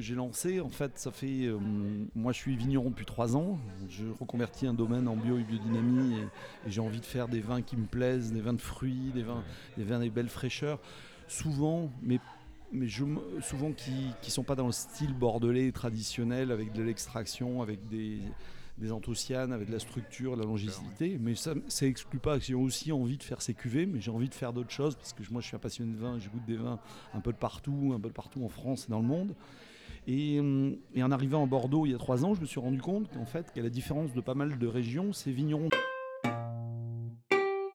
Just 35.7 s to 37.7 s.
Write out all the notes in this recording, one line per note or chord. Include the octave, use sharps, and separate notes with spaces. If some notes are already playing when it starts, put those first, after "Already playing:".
C5
A#2
G4